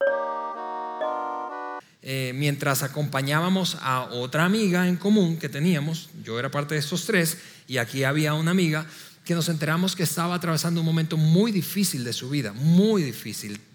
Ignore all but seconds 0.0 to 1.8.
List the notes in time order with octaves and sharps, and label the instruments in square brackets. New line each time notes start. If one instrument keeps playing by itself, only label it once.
[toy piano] C#5
[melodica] A#3 D#4 G4 [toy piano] D5
[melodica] A#3 D#4 F#4
[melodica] B3 D4 F4 A#4 [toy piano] D#5
[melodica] D4 F#4 B4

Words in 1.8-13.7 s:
mientras acompañábamos a otra amiga en común que teníamos, yo era parte de estos tres, y aquí había una amiga que nos enteramos que estaba atravesando un momento muy difícil de su vida, muy difícil,